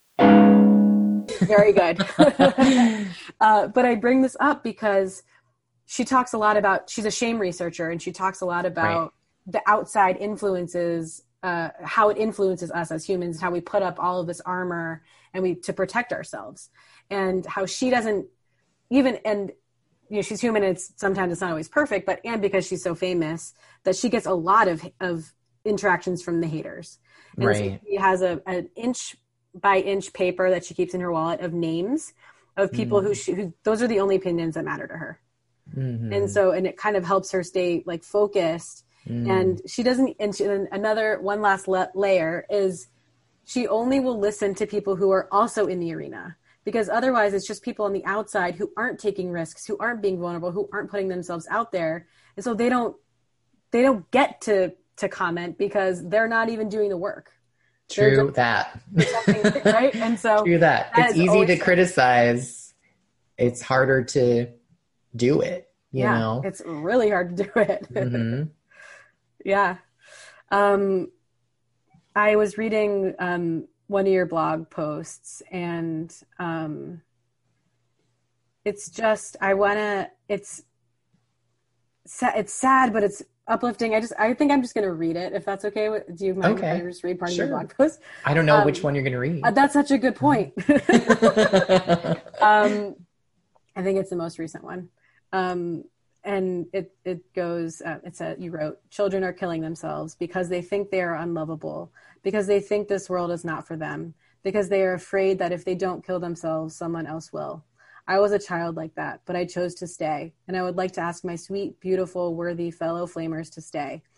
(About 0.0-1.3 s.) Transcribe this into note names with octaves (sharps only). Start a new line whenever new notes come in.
G#3 C#4 D#4 B4 C#5 F5